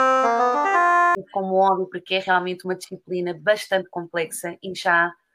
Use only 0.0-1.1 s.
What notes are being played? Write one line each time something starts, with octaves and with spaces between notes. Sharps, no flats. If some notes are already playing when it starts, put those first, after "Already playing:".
Already playing: C4
A#3
B3
D4
G4
F4